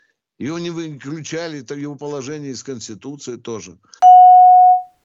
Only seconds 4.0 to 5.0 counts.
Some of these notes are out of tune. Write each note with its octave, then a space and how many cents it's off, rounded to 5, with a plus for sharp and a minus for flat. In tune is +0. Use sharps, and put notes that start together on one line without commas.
F#5 -20